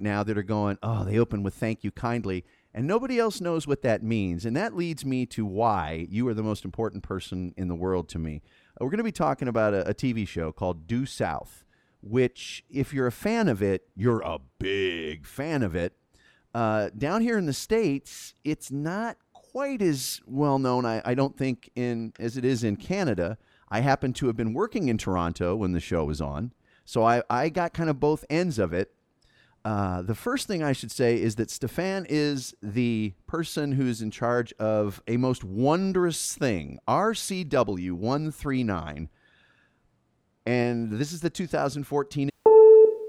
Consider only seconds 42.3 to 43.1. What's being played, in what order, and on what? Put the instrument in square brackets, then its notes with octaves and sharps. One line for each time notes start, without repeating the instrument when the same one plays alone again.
[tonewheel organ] A4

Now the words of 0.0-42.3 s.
now that are going, oh, they open with thank you kindly. And nobody else knows what that means. And that leads me to why you are the most important person in the world to me. Uh, We're going to be talking about a, a TV show called Due South, which, if you're a fan of it, you're a big fan of it. Uh, down here in the States, it's not quite as well known, I, I don't think, in as it is in Canada. I happen to have been working in Toronto when the show was on. So I, I got kind of both ends of it. Uh, the first thing I should say is that Stefan is the person who's in charge of a most wondrous thing, RCW 139. And this is the 2014